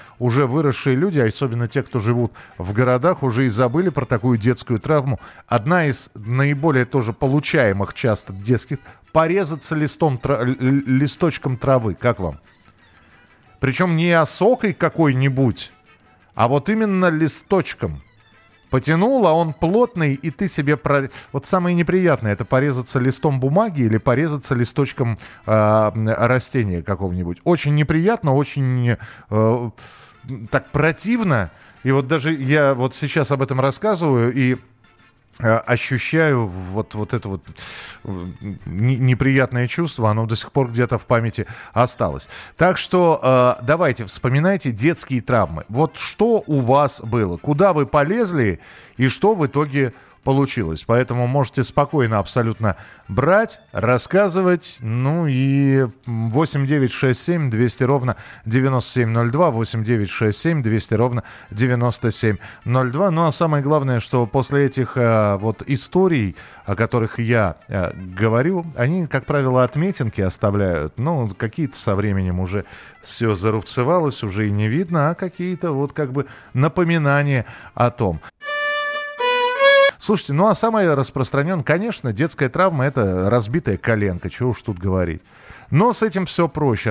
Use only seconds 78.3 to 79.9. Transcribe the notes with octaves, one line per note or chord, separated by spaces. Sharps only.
D5
B4
C#5